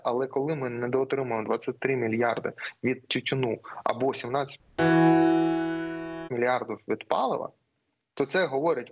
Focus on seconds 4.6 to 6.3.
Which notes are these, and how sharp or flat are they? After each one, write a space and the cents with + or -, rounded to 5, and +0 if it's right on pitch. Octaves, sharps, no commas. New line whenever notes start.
E3 +0 F#4 +0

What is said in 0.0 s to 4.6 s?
але коли ми недоотримуємо 23 мільярди від тютюну або 17